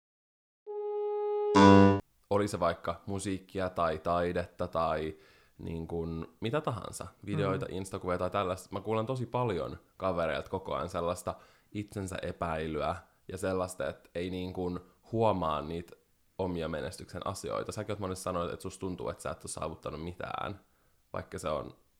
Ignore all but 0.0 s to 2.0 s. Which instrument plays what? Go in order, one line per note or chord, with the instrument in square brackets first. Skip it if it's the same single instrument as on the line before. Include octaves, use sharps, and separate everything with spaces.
[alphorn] G#4
[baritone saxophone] G2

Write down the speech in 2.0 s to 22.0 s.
oli se vaikka musiikkia tai taidetta tai niin kuin mitä tahansa, videoita, mm. instakuvia tai tällaista. Mä kuulen tosi paljon kavereilta koko ajan sellaista itsensä epäilyä ja sellaista, että ei niin kuin huomaa niitä omia menestyksen asioita. Säkin oot monesti sanonut, että susta tuntuu, että sä et ole saavuttanut mitään, vaikka se on